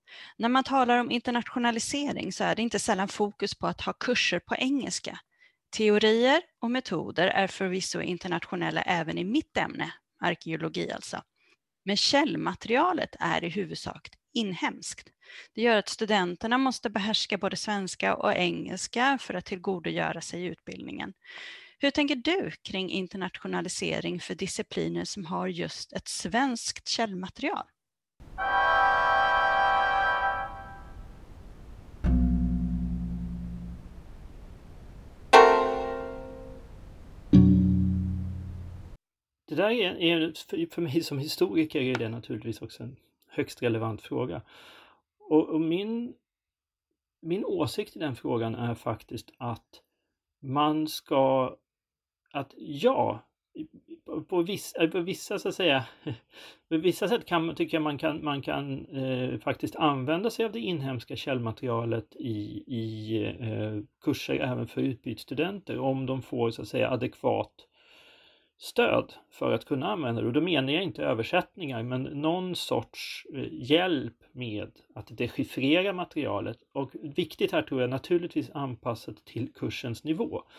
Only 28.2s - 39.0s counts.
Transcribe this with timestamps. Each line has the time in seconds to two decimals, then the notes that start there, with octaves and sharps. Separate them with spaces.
28.40 G3 B3 C#4 E4 E5 G5
32.04 B1 F3
35.33 A3 C4 F#4 A#4
37.33 F2 B2 F#3 D4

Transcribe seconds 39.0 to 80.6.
Det där är, är, för mig som historiker är det naturligtvis också en högst relevant fråga. Och, och min, min åsikt i den frågan är faktiskt att man ska, att ja, på vissa, eh, på vissa så att säga, på vissa sätt kan, tycker jag man kan, man kan eh, faktiskt använda sig av det inhemska källmaterialet i, i eh, kurser även för utbytesstudenter om de får så att säga adekvat stöd för att kunna använda det. Och då menar jag inte översättningar, men någon sorts eh, hjälp med att dechiffrera materialet. Och viktigt här tror jag naturligtvis anpassat till kursens nivå.